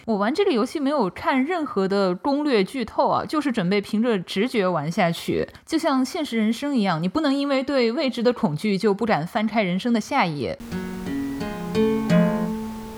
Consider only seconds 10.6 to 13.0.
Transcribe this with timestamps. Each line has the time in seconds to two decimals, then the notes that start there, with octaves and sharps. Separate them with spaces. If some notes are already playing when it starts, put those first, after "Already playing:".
Already playing: A#3
10.72 F#3
11.06 C#3
11.40 F3 G#3
11.75 C#3 A3
12.10 F3 G#3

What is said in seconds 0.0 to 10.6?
我玩这个游戏没有看任何的攻略剧透啊，就是准备凭着直觉玩下去，就像现实人生一样，你不能因为对未知的恐惧就不敢翻开人生的下一页。